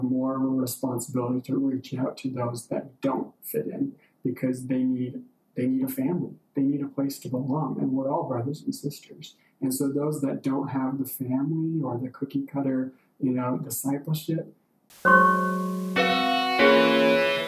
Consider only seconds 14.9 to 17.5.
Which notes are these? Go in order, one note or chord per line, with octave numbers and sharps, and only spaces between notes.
F#3 G#3 C5 C6 C#6
C4 F#4 B4 F5
A#3 C#4 E4 F4 G#4 B4 C#5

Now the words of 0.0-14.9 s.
more of a responsibility to reach out to those that don't fit in because they need they need a family. They need a place to belong. And we're all brothers and sisters. And so those that don't have the family or the cookie cutter, you know, discipleship,